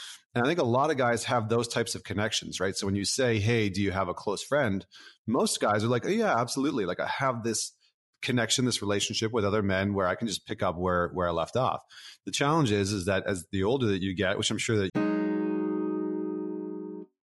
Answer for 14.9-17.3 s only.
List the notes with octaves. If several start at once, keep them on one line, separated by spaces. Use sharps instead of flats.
F#3 G#3 D#4